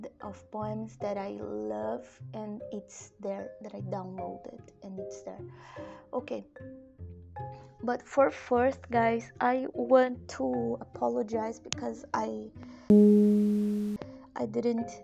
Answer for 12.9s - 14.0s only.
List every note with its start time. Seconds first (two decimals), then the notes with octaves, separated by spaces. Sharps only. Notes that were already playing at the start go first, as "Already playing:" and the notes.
Already playing: G#3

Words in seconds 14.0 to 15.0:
I didn't